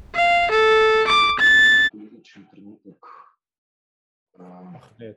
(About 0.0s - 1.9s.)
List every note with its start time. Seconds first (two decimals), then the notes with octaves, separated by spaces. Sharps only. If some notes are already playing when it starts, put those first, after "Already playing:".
0.15 F5
0.51 A4
1.07 D6
1.39 A6